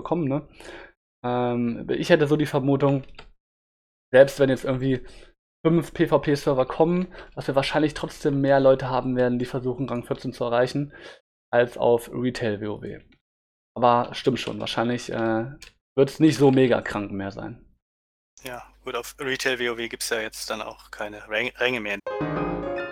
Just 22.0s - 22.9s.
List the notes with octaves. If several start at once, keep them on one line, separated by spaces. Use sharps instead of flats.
G#4 C5
D3 D#3 D4 D#4
G#1 F3 G#4 G5 D#6 D#7
F4 C#5
F6 A6 D#7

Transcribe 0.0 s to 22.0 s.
kommen, ne? Ähm, ich hätte so die Vermutung, selbst wenn jetzt irgendwie fünf PvP-Server kommen, dass wir wahrscheinlich trotzdem mehr Leute haben werden, die versuchen, Rang 14 zu erreichen, als auf Retail-WoW. Aber stimmt schon, wahrscheinlich äh, wird es nicht so mega krank mehr sein. Ja, gut, auf Retail WoW gibt es ja jetzt dann auch keine Ränge mehr in